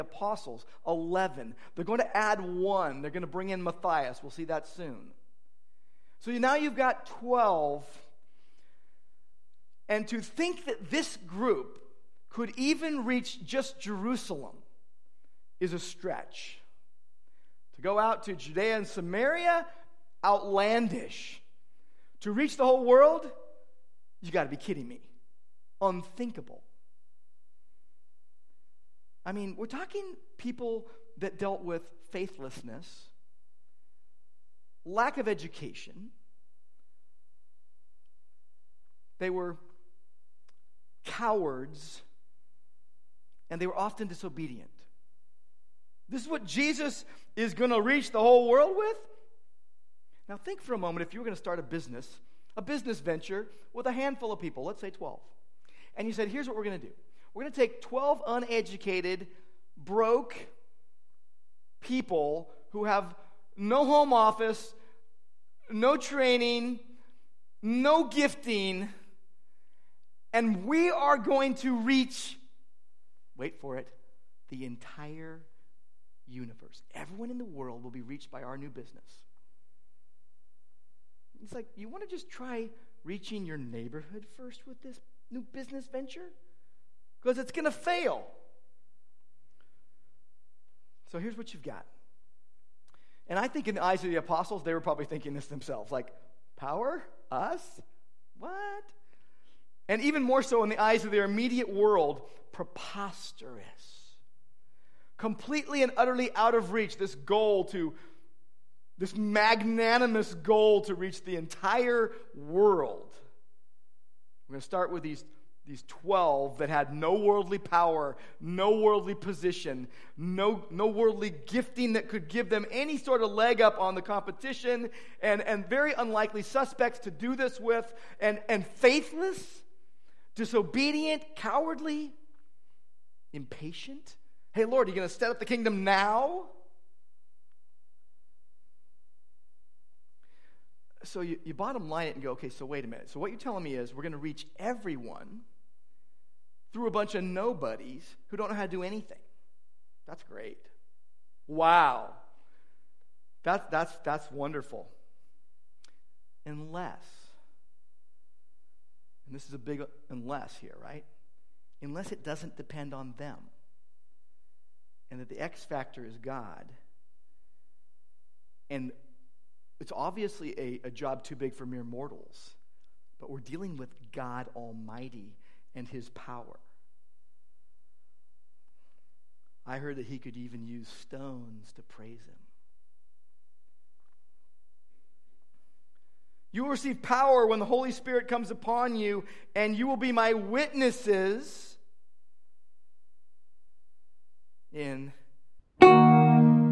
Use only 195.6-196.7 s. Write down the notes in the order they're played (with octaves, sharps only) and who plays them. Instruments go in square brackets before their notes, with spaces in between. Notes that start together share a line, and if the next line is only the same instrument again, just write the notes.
[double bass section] D#3 A#3 [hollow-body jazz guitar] F#4